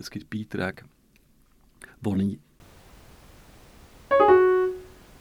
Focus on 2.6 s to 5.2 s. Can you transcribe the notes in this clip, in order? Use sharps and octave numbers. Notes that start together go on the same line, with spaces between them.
C#5
G#4
F#4